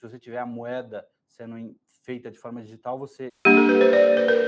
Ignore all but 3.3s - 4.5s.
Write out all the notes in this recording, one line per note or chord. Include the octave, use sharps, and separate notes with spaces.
G3 A#3 D4 G4
A4
B4
C5
D5
B4
A#4